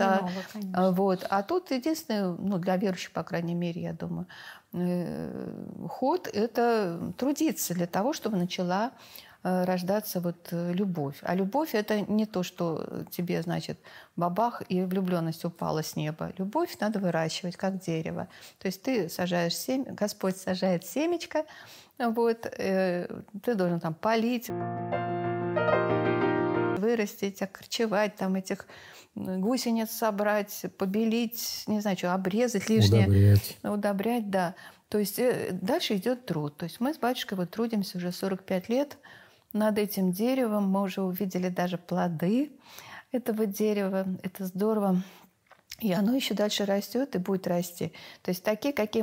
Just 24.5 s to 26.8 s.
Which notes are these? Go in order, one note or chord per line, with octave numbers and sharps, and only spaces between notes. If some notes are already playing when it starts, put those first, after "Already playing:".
Already playing: A#2 F3
A#2
F3
A#2 C5 F5
F3
A#2
F3
A#2 A#4 D#5
D#5
F3 G4 C5
A#2 D#4 G4
F3 D#4 G4
A#2 D#4 G4
F3
A#2 A#4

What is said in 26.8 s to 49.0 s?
вырастить, окорчевать, там этих гусениц собрать, побелить, не знаю, что, обрезать лишнее. Удобрять. Удобрять, да. То есть э, дальше идет труд. То есть мы с батюшкой вот трудимся уже 45 лет над этим деревом. Мы уже увидели даже плоды этого дерева. Это здорово. И оно еще дальше растет и будет расти. То есть такие, какие